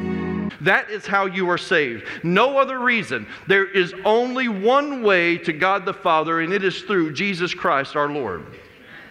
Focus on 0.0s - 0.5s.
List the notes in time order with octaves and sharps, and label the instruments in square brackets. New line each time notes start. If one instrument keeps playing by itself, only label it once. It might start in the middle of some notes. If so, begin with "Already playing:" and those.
Already playing: [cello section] F2 D#3 G#3 F#4